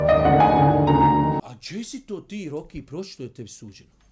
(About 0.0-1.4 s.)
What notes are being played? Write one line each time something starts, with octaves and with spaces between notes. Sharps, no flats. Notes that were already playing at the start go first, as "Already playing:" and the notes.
Already playing: D#2 D#3 D5
D#5
D2 D3 F#5
G#5
D#2 D3
D2 D3 A#5
D#3